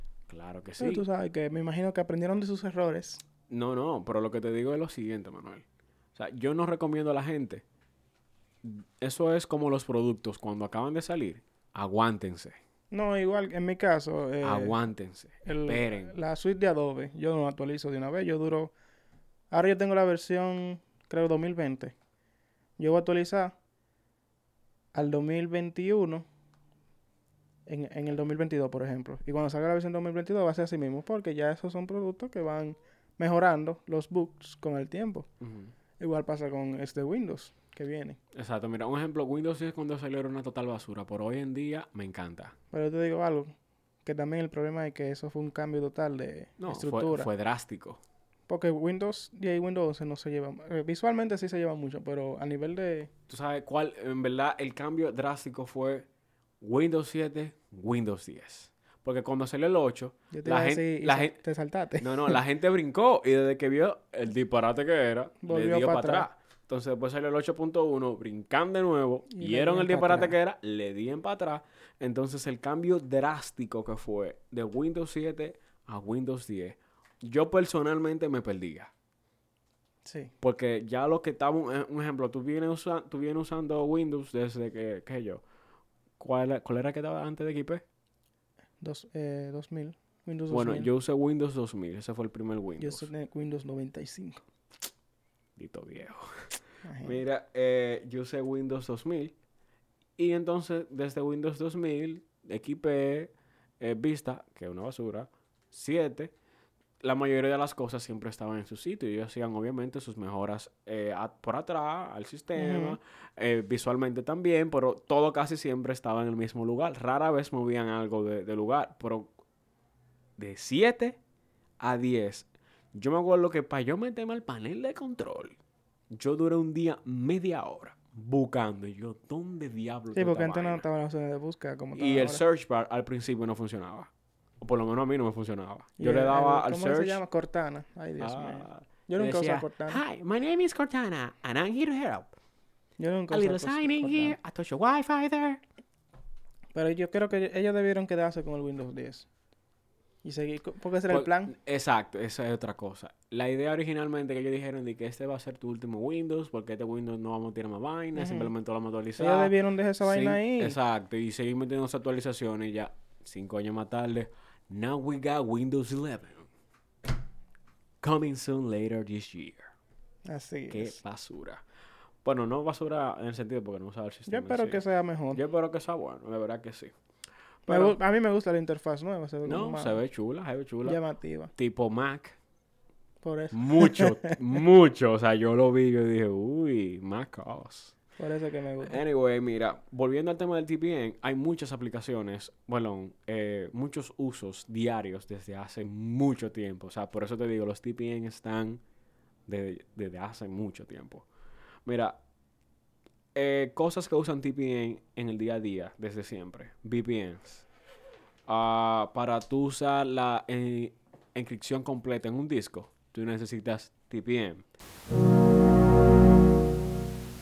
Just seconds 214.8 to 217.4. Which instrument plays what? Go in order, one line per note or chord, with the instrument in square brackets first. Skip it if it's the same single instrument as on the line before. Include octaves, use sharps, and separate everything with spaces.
[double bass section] B1 D#3 F#3 A#3